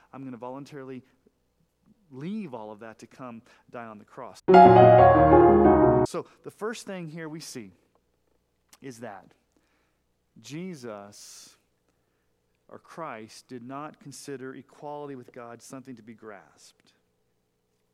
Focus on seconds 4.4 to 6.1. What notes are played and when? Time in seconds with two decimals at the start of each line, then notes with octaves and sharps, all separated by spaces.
4.48 F#3
4.53 F5 G#5
4.65 A#2 F5
4.76 D#5 F#5
4.81 A#2
4.98 D#2 C#5 F5
5.15 D#3
5.31 D#2 F4 G#4
5.48 G#3
5.64 C#2 D#4 F#4
5.82 B2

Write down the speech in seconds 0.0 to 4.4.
I'm going to voluntarily leave all of that to come die on the cross.